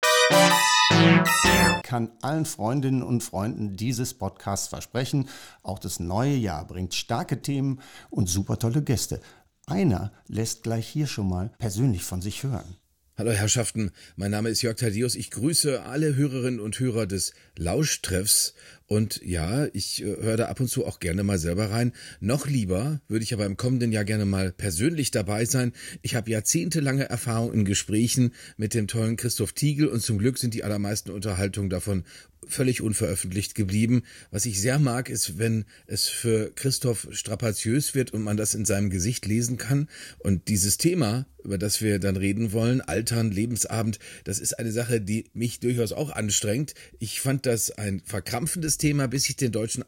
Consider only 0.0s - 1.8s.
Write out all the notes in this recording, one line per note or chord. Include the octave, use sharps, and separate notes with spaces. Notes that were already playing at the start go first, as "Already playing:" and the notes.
B4 D#5 D6 G6 A#6
D3 F3 D5 G5 B5
A5 B5 D#6 A#6
A2 E3 F#3
A#5 D#6 E6 A#6 B6
B1 G2 F3 A5 A6 E7